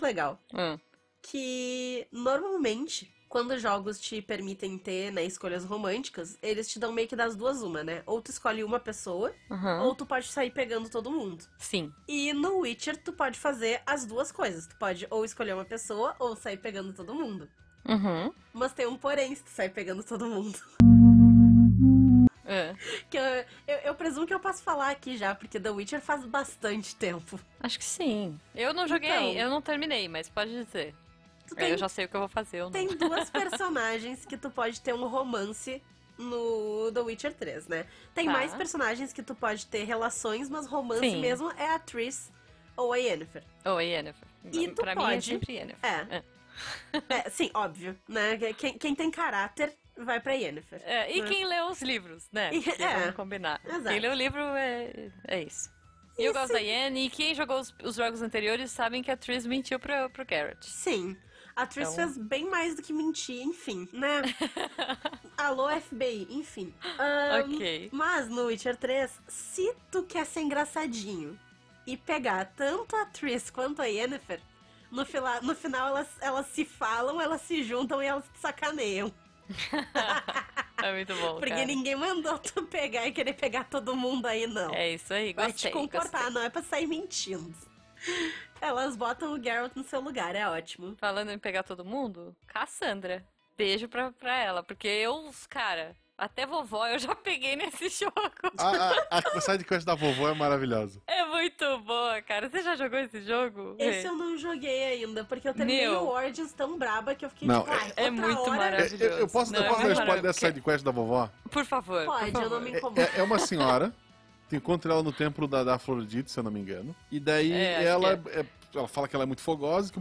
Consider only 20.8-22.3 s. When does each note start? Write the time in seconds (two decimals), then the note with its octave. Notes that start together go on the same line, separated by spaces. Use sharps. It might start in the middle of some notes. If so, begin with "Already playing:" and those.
Already playing: B1 A2 F#3 A#3
21.79 C4
22.09 B3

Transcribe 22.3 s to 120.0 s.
É. Que eu, eu, eu presumo que eu posso falar aqui já, porque The Witcher faz bastante tempo. Acho que sim. Eu não joguei, Então. eu não terminei, mas pode dizer. Tu Aí tem, Eu já sei o que eu vou fazer. Eu tem duas personagens que tu pode ter um romance no The Witcher 3, né? Tem Tá. mais personagens que tu pode ter relações, mas romance Sim. mesmo é a Triss ou a Yennefer. Ou a Yennefer. E tu pra mim é pode- sempre Yennefer. É. É, sim, óbvio, né? Quem, quem tem caráter vai pra Yennefer. É, e né? quem lê os livros, né? É. Vamos combinar. Exato. Quem lê o livro é, é isso. E eu gosto da Yen, e quem jogou os, os jogos anteriores sabem que a Triss mentiu pro, pro Garrett. Sim. A Triss Então- fez bem mais do que mentir, enfim, né? Alô, FBI, enfim. Ahn, Ok. Mas no Witcher 3, se tu quer ser engraçadinho e pegar tanto a Triss quanto a Yennefer, no, fila- no final elas, elas se falam, elas se juntam e elas te sacaneiam. É muito bom, Porque cara. ninguém mandou tu pegar e querer pegar todo mundo aí, não. É isso aí, Vai gostei. te comportar, gostei. não é pra sair mentindo. Elas botam o Geralt no seu lugar, é ótimo. Falando em pegar todo mundo, Cassandra. Beijo pra, pra ela, porque eu, cara, até vovó eu já peguei nesse jogo. A, a, a sidequest da vovó é maravilhosa. É muito boa, cara. Você já jogou esse jogo? Esse É. eu não joguei ainda, porque eu terminei Meu. o Origins tão braba que eu fiquei Não, é outra muito hora... maravilhoso. Eu, eu posso, Não, eu é posso dar spoiler dessa sidequest da vovó? Por favor. Pode, por eu não favor. me incomodo. É, é uma senhora, tu encontra ela no templo da, da Afrodite, se eu não me engano. E daí É, ela, que é- ela fala que ela é muito fogosa, que o